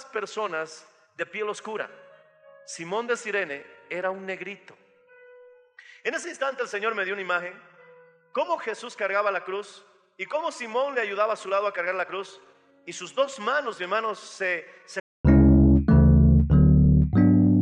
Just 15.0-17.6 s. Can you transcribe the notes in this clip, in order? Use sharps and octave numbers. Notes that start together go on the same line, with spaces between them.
D2 C#3 G#3 C#4 E4
D2 C#3 E3 A3
D2 D3 F#3 B3
G#2 F#3 B3 D4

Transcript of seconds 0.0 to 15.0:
personas de piel oscura. Simón de Sirene era un negrito. En ese instante el Señor me dio una imagen, cómo Jesús cargaba la cruz y cómo Simón le ayudaba a su lado a cargar la cruz. Y sus dos manos, mi hermanos, se, se